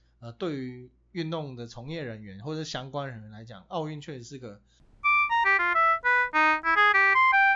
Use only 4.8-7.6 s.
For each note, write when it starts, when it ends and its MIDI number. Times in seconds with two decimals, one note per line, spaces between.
5.05 5.24 86
5.30 5.43 82
5.45 5.58 67
5.59 5.70 65
5.74 5.93 76
6.05 6.23 71
6.34 6.54 63
6.64 6.75 64
6.76 6.90 68
6.94 7.11 67
7.15 7.28 84
7.32 7.53 79